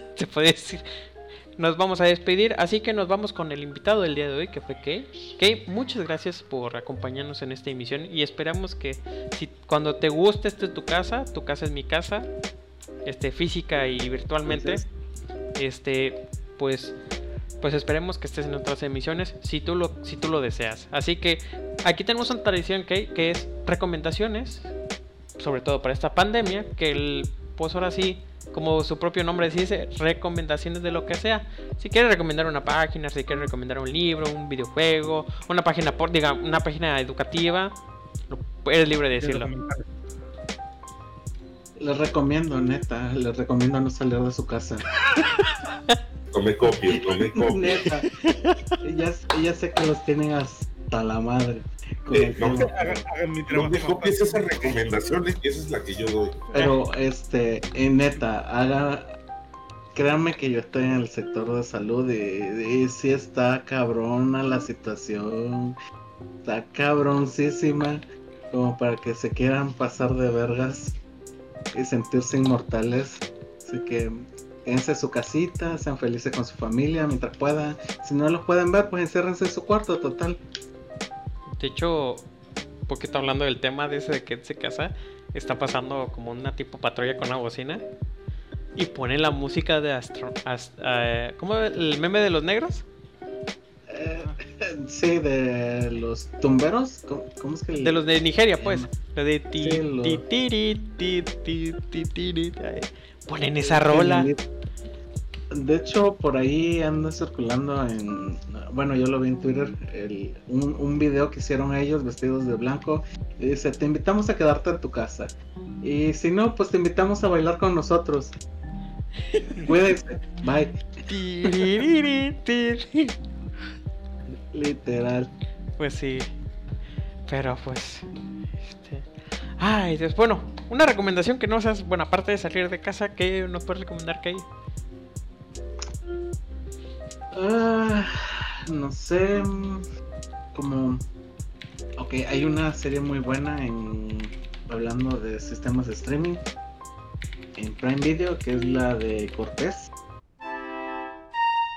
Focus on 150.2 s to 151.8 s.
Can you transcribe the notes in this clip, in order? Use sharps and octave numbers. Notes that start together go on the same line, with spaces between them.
C4 E4 G4 A5
A5
A#5